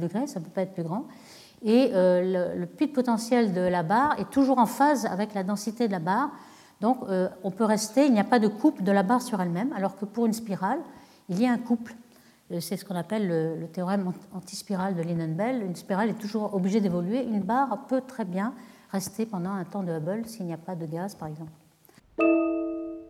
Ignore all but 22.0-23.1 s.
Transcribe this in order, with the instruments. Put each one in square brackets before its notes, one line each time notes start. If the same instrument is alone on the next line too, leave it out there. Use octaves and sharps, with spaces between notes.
[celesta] E4 A4 D#5 E5 D#6 E7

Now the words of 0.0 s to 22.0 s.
degrés, ça ne peut pas être plus grand. Et le, le, puits de potentiel de la barre est toujours en phase avec la densité de la barre. Donc on peut rester, il n'y a pas de couple de la barre sur elle-même, alors que pour une spirale, il y a un couple. C'est ce qu'on appelle le, le théorème antispirale de Linenbell. Une spirale est toujours obligée d'évoluer. Une barre peut très bien rester pendant un temps de Hubble s'il n'y a pas de gaz, par exemple.